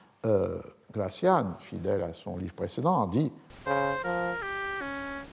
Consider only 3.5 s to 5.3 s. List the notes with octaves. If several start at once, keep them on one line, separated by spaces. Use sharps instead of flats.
C#3 C5
F3 A#4
G4
C#4